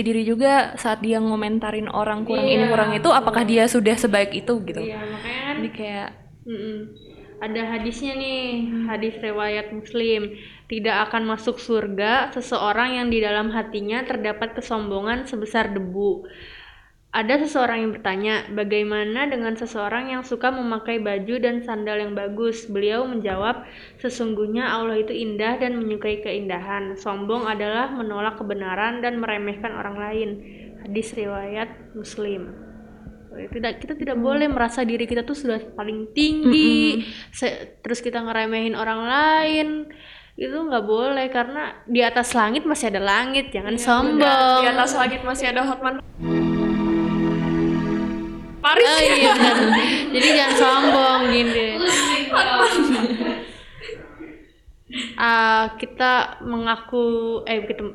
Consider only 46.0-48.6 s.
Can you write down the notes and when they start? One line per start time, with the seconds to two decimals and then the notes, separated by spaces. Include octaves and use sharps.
46.17 E3 G#3 B3 E4 A#5 D6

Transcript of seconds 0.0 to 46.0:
diri juga saat dia ngomentarin orang kurang ini kurang itu apakah dia sudah sebaik itu gitu. iya makanya kan Jadi kayak mm-mm. ada hadisnya nih hadis riwayat muslim. Tidak akan masuk surga seseorang yang di dalam hatinya terdapat kesombongan sebesar debu Ada seseorang yang bertanya, bagaimana dengan seseorang yang suka memakai baju dan sandal yang bagus? Beliau menjawab, sesungguhnya Allah itu indah dan menyukai keindahan. Sombong adalah menolak kebenaran dan meremehkan orang lain. Hadis riwayat Muslim. Tidak, kita tidak boleh merasa diri kita tuh sudah paling tinggi, se- terus kita ngeremehin orang lain. Itu nggak boleh karena di atas langit masih ada langit, jangan sombong. Di atas langit masih ada Hotman